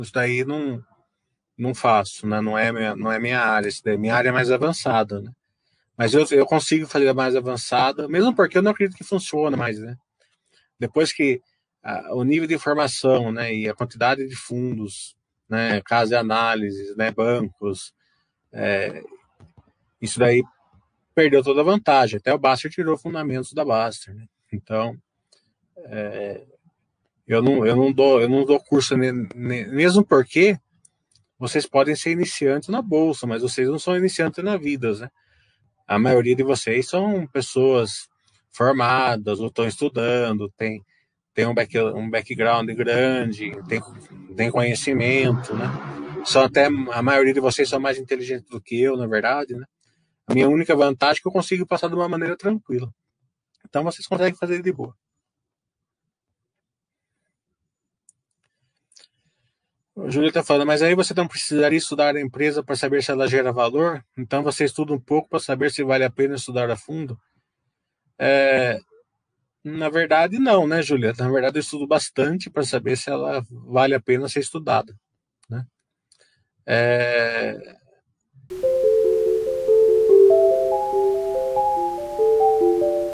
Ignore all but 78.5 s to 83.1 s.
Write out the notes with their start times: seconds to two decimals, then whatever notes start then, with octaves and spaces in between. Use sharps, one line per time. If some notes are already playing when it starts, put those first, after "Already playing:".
Already playing: F#4
78.63 C5
78.83 A4
79.05 F#4
79.26 F#4
79.46 C5
79.68 A4
79.88 F#4
80.09 G4
80.30 E5
80.51 C5
80.72 G#5
80.93 G4
81.14 E5
81.35 C5
81.56 G#5
81.77 F4
81.98 D5
82.19 A4
82.40 G5
82.61 F4
82.81 D5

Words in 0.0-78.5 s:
isso daí não, não faço, né? não, é minha, não é minha área, isso daí, minha área é mais avançada. Né? Mas eu, eu consigo fazer mais avançada, mesmo porque eu não acredito que funciona mais. Né? Depois que a, o nível de informação né, e a quantidade de fundos né, casa de análise, né, bancos, é, isso daí perdeu toda a vantagem. Até o Baster tirou fundamentos da Baster, né? Então, é, eu não, eu não dou, eu não dou curso mesmo porque vocês podem ser iniciantes na bolsa, mas vocês não são iniciantes na vida, né? A maioria de vocês são pessoas formadas ou estão estudando, tem tem um, back, um background grande, tem, tem conhecimento, né? São até, a maioria de vocês são mais inteligentes do que eu, na verdade, né? A minha única vantagem é que eu consigo passar de uma maneira tranquila. Então vocês conseguem fazer de boa. O Júlio está falando, mas aí você não precisaria estudar a empresa para saber se ela gera valor? Então você estuda um pouco para saber se vale a pena estudar a fundo? É, na verdade, não, né, Julieta? Na verdade, eu estudo bastante para saber se ela vale a pena ser estudada. Né? É,